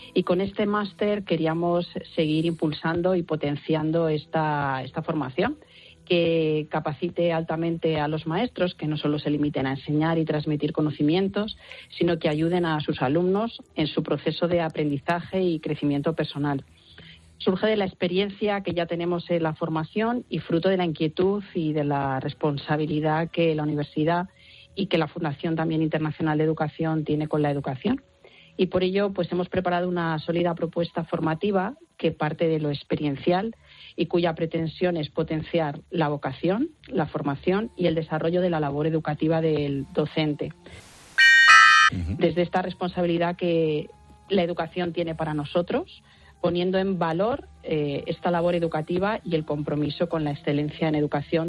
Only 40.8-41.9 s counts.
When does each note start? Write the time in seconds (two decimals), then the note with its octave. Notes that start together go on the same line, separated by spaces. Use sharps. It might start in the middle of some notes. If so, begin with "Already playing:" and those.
41.18 G6 A#6 D7 F#7
41.48 D#6 E6 G6 A6 B6 D#7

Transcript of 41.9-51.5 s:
Desde esta responsabilidad que la educación tiene para nosotros, poniendo en valor eh, esta labor educativa y el compromiso con la excelencia en educación